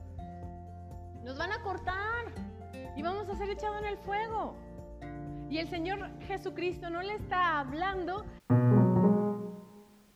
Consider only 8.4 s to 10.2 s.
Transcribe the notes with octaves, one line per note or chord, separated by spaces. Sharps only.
B2
G#3
F#3
F#3
G#3